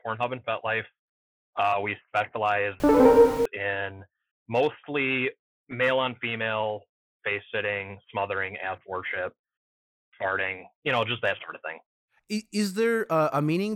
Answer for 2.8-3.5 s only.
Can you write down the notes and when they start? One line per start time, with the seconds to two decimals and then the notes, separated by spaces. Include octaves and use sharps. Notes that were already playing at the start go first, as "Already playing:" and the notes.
2.84 D4
2.89 A4
2.94 B4
3.00 C4
3.05 A#4